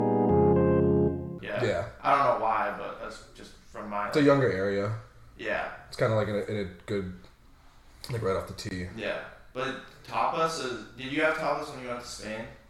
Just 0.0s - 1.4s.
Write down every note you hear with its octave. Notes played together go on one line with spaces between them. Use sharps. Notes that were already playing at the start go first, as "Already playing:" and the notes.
Already playing: A#2 G3 B3 D#4 G#4
F2 C#3 F3 G#3 G#4
C5